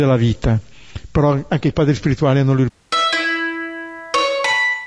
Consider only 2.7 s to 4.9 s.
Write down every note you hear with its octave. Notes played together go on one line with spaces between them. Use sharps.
E5
E4
C#5
B5